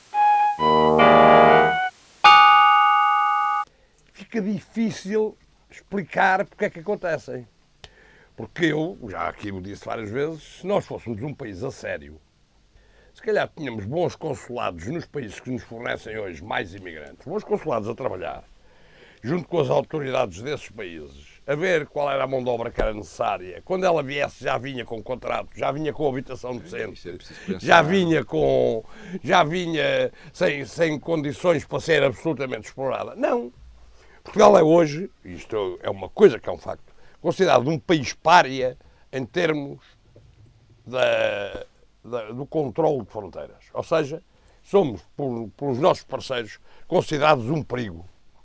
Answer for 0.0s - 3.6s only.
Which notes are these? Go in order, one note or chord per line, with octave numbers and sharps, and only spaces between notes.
G#5
D#2 B5
E3 G#3 A#3 D5
F#5
G#5 D6 D#6 F#6 C#7 F7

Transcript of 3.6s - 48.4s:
fica difícil explicar porque é que acontecem. Porque eu, já aqui o disse várias vezes, se nós fôssemos um país a sério, se calhar tínhamos bons consulados nos países que nos fornecem hoje mais imigrantes, bons consulados a trabalhar, junto com as autoridades desses países, a ver qual era a mão de obra que era necessária. Quando ela viesse, já vinha com contrato, já vinha com habitação decente, é já vinha com. já vinha sem, sem condições para ser absolutamente explorada. Não. Portugal é hoje, isto é uma coisa que é um facto, considerado um país pária em termos da, da, do controle de fronteiras. Ou seja, somos, por, pelos nossos parceiros, considerados um perigo.